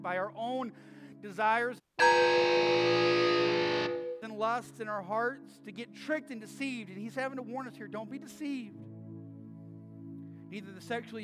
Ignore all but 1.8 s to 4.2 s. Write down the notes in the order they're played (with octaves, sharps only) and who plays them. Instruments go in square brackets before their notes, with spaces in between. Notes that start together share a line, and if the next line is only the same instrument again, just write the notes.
[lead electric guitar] D4 G#4 [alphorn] F4 [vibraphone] B4 [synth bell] A#5 G6 G#6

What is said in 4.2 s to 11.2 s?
and lusts in our hearts, to get tricked and deceived. And he's having to warn us here don't be deceived. Neither the sexually